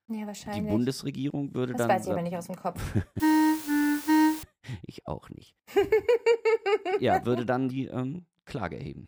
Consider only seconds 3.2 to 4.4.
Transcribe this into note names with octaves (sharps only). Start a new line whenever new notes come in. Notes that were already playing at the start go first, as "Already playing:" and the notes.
D#4
D4
D#4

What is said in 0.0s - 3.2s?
Ja, wahrscheinlich. Die Bundesregierung würde das dann. Das weiß ich aber nicht aus dem Kopf.